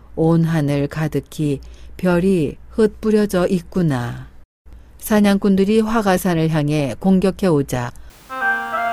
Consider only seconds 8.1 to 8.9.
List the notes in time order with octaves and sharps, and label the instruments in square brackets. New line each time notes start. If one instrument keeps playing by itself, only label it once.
[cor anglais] C4
[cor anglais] A#3 [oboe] G5
[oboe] E5
F5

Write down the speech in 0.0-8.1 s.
온 하늘 가득히 별이 흩뿌려져 있구나. 사냥꾼들이 화가산을 향해 공격해 오자